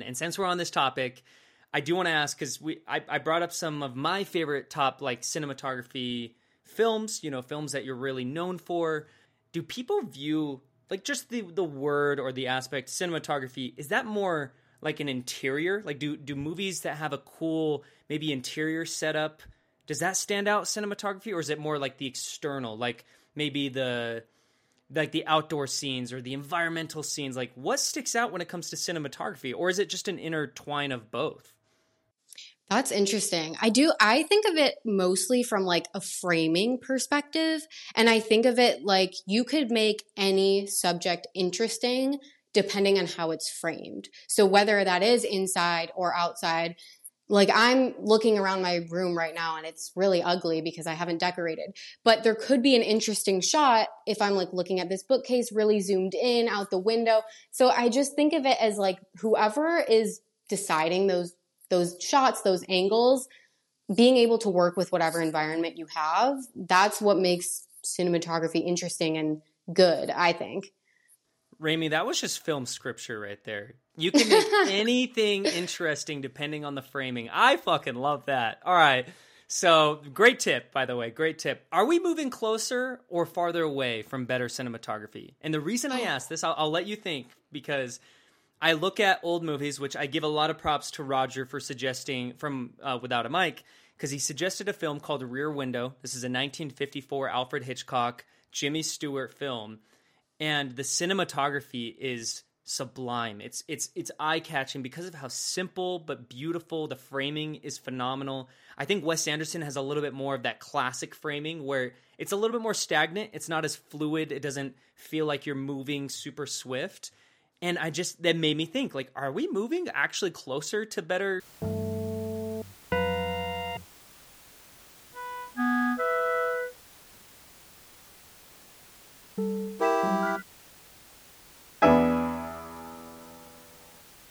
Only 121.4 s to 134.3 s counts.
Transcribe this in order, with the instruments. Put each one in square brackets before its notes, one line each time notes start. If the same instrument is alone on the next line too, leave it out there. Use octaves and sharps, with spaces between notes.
[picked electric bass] G2 E3 [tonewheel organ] A3
[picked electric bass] F2 F#3 [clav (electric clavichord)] B4 [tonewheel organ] F5 A#5
[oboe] B4
[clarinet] B3 [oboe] G#5
[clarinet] B4 [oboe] E5
[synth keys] G3 A4
[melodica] E4 G4 [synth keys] A#4 B6 E7
[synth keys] F#3 G3
F6 F#6 B6
[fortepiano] E2 B3 D4 E5 G#5